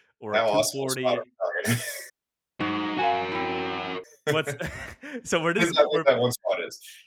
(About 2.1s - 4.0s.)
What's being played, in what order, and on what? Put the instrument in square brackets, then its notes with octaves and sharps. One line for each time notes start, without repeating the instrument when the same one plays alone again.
[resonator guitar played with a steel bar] F#3 [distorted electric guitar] D#4 C5
[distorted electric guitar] F#4 A#4 [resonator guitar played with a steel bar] F5 G#5
[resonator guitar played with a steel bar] C4 E4